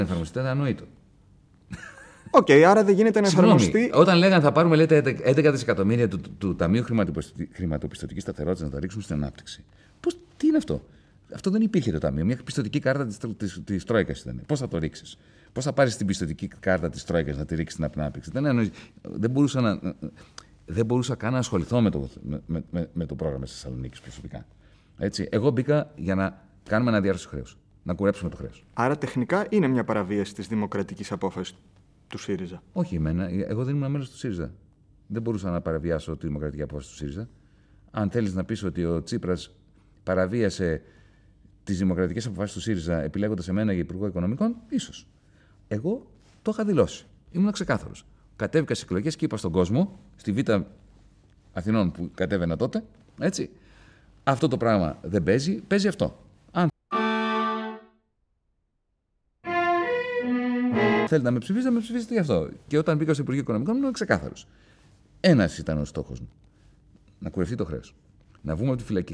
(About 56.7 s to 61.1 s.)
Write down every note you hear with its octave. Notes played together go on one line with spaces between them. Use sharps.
A3 F#4 D6
F4
B4
B3
A#2 A3 E4 G#4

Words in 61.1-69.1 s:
θέλετε να με ψηφίσετε, με ψηφίσετε γι' αυτό. Και όταν μπήκα στο Υπουργείο Οικονομικών, ήμουν ξεκάθαρος. Ένας ήταν ο στόχος μου. Να κουρευτεί το χρέος. Να βγούμε από τη φυλακή